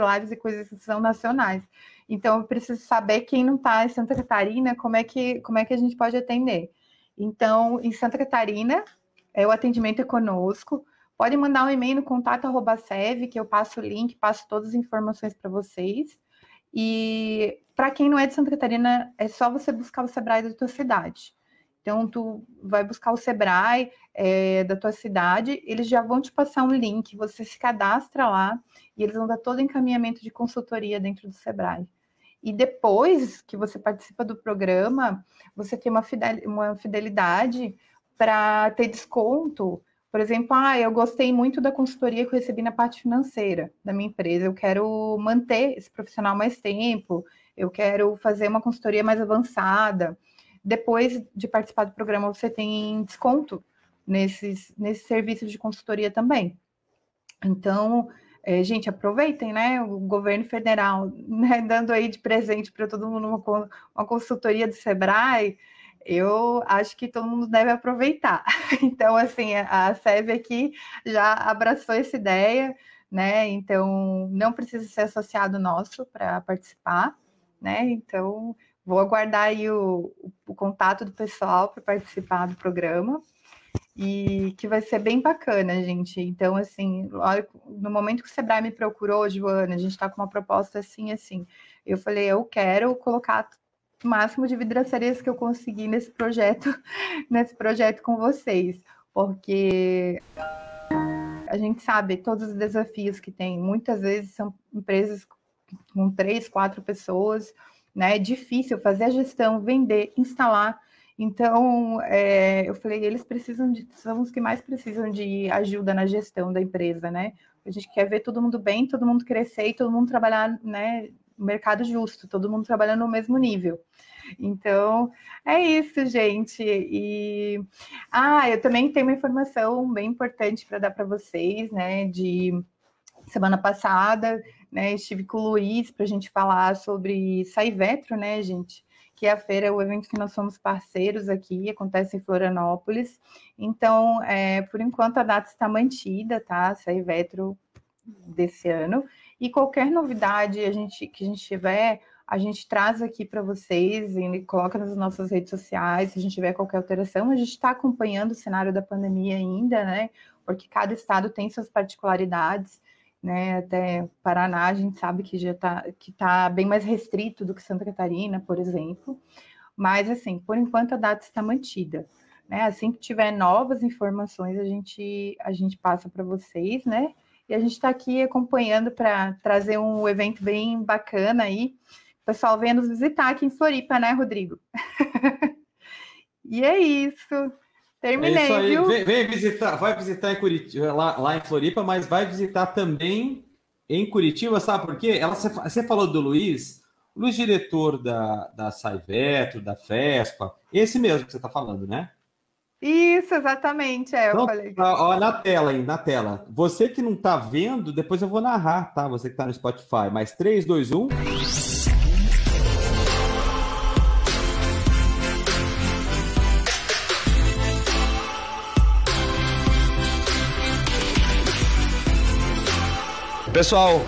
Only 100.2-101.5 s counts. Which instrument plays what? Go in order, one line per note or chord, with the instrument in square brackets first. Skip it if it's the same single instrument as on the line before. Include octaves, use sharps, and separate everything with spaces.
[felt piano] D#5 G5 F6
[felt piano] D#2 A#6 [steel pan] D#4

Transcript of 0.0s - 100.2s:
lives e coisas que são nacionais. Então, eu preciso saber quem não está em Santa Catarina, como é que, como é que a gente pode atender. Então, em Santa Catarina, é, o atendimento é conosco. Pode mandar um e-mail no contato arroba sev, que eu passo o link, passo todas as informações para vocês. E para quem não é de Santa Catarina, é só você buscar o Sebrae da tua cidade. Então, tu vai buscar o Sebrae é, da tua cidade, eles já vão te passar um link, você se cadastra lá e eles vão dar todo o encaminhamento de consultoria dentro do Sebrae. E depois que você participa do programa, você tem uma, fidelidade para ter desconto. Por exemplo, ah, eu gostei muito da consultoria que eu recebi na parte financeira da minha empresa, eu quero manter esse profissional mais tempo, eu quero fazer uma consultoria mais avançada. Depois de participar do programa, você tem desconto nesses, nesses serviços de consultoria também. Então, é, gente, aproveitem, né? O governo federal né, dando aí de presente para todo mundo uma, uma consultoria do Sebrae, eu acho que todo mundo deve aproveitar. Então, assim, a SEV aqui já abraçou essa ideia, né? Então, não precisa ser associado nosso para participar, né? Então, Vou aguardar aí o, o contato do pessoal para participar do programa e que vai ser bem bacana, gente. Então, assim, no momento que o Sebrae me procurou, Joana, a gente está com uma proposta assim, assim. Eu falei, eu quero colocar o máximo de vidraçarias que eu conseguir nesse projeto, nesse projeto com vocês, porque